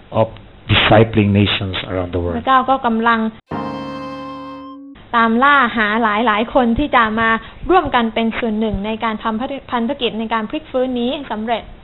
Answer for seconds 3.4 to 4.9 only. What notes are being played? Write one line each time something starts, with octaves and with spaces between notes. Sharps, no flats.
D2 G#2 A#3 C#4 C5 C6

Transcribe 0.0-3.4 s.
of discipling nations around the พ world. ระเจ้าก็กำลัง